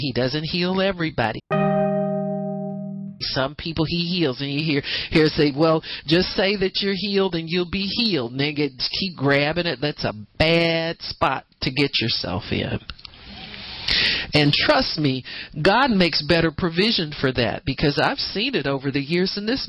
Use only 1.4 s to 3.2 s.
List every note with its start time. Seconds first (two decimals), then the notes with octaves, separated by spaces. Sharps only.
1.51 D#3 G3 G4 D#5 G5